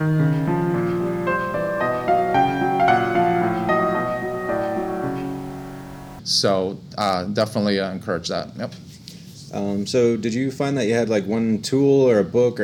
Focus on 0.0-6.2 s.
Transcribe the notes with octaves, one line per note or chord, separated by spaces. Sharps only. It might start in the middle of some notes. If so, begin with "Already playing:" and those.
Already playing: D#3
C#3
F3
A#2
G3
G3 C5
E3 D5
B2 D#5
F#3 F5
C#3 G5
F#3
F5
A#2 F#5
F3 F5
A2
F#3 D#5
B2 D#5
F#3
A2 D5
F#3
C#3